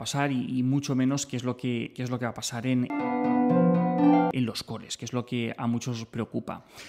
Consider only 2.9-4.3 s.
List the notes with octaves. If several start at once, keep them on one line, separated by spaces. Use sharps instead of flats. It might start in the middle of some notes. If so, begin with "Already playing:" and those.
Already playing: D4 F5
B3
B3
F3
B3
D4
G5
F5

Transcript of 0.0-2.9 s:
pasar y, mucho menos qué es lo que, es lo que va a pasar en,